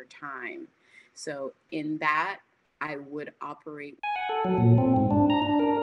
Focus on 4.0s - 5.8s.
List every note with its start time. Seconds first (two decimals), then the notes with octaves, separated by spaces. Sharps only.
4.03 G#5
4.16 F#5
4.29 A4
4.45 F#3
4.58 A#2
4.78 C4
4.96 G#2
5.11 D4
5.30 A#5
5.42 D4
5.59 A#4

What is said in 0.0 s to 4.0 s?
time. So, in that, I would operate